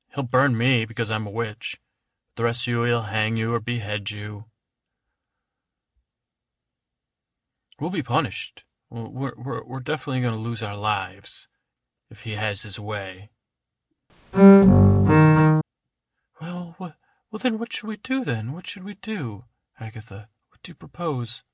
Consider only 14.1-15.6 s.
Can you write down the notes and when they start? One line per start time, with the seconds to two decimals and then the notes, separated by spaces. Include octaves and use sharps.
14.35 G3
14.67 G1
15.06 D#3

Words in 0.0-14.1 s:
he'll burn me because I'm a witch. Of you, he'll hang you or behead you. We'll be punished. We're, we're, we're definitely going to lose our lives if he has his way.